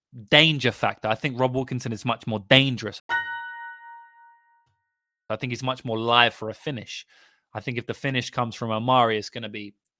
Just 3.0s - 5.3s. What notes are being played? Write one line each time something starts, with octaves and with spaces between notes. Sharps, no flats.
A#5 F#6 A#6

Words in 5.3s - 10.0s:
I think he's much more live for a finish. I think if the finish comes from Omari, it's going to be